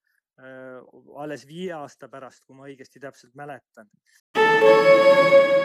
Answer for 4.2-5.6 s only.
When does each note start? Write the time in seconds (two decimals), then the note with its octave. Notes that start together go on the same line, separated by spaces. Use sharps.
4.36 A4
4.65 C#5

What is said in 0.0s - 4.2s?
alles viie aasta pärast, kui ma õigesti täpselt mäletan.